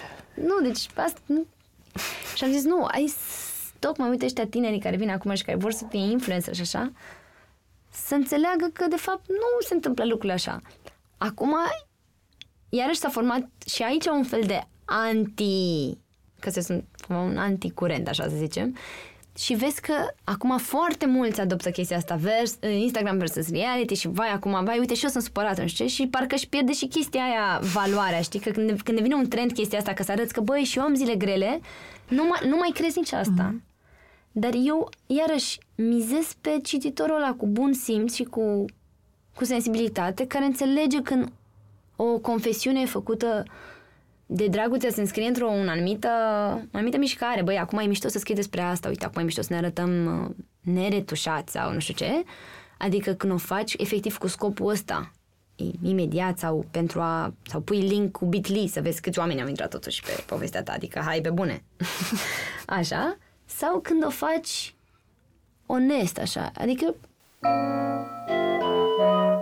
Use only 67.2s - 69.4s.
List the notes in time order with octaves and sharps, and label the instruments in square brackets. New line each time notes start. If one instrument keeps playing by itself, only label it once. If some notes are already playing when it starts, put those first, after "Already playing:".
[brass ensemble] A#2 C4 C#4 [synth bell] F5 E6
[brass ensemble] G1 F4 G4 [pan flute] E5
[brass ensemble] F2 [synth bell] A4 [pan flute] B5
[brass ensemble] F#3 [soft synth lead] D#5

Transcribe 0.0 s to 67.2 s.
nu, deci asta, nu. Și am zis, nu, ai tocmai uite ăștia tinerii care vin acum și care vor să fie influencer și așa, să înțeleagă că, de fapt, nu se întâmplă lucrurile așa. Acum, iarăși s-a format și aici un fel de anti, că se sunt un anticurent, așa să zicem, și vezi că acum foarte mulți adoptă chestia asta, vers, Instagram versus reality și vai acum, vai, uite și eu sunt supărată, nu știu ce, și parcă își pierde și chestia aia valoarea, știi? Că când, când devine un trend chestia asta, că să arăți că, băi, și eu am zile grele, nu mai, nu mai crezi nici asta. Mm-hmm. Dar eu, iarăși, mizez pe cititorul ăla cu bun simț și cu, cu sensibilitate, care înțelege când o confesiune e făcută de dragul ți să înscrie într-o un anumită, o anumită mișcare. Băi, acum e mișto să scrii despre asta, uite, acum e mișto să ne arătăm uh, neretușați sau nu știu ce. Adică când o faci efectiv cu scopul ăsta, imediat sau pentru a sau pui link cu Bitly să vezi câți oameni au intrat totuși pe povestea ta, adică hai pe bune. așa, sau când o faci onest așa, adică